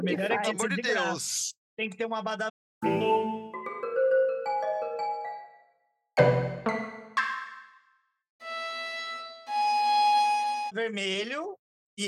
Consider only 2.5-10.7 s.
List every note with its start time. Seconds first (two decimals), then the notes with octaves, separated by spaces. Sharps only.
2.82 A2 E3 G3 A5
3.01 A3
3.54 F#4
3.66 G#4
3.83 A#4
3.96 C5
4.11 C5
4.29 A#4
4.46 G#5
4.62 D#5
4.82 A#4
4.99 G#5
5.25 F5
6.17 A#1 C3 B4 D5 F#5 C7
6.66 A3 B6
7.17 C6 E6 G6 A6 C7
8.43 E5
9.50 G#5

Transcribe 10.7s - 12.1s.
vermelho e,